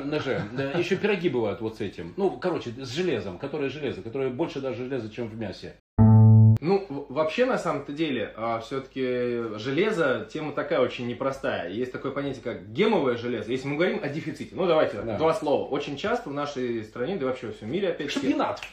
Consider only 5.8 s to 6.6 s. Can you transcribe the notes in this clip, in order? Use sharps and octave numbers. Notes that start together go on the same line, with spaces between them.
A2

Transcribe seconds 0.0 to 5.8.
Да, еще пироги бывают вот с этим. Ну, короче, с железом. Которое железо, которое больше даже железа, чем в мясе.